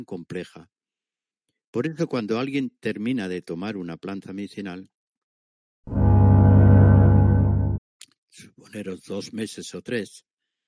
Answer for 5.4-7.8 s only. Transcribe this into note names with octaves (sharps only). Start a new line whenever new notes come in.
G1 C#2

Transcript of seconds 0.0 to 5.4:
compleja por eso cuando alguien termina de tomar una planta medicinal,